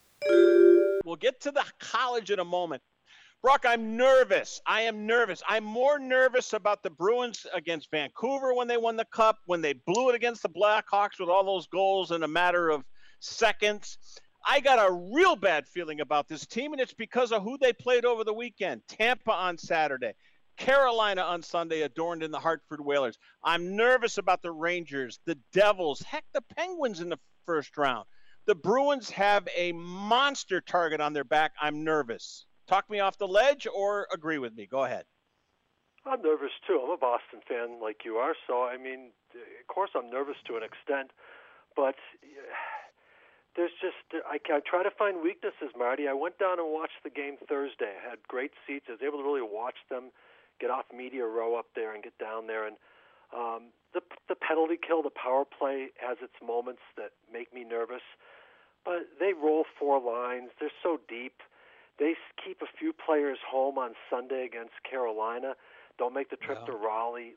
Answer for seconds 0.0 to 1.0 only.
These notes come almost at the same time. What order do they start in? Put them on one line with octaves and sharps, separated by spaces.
D5 G#4 F4 G4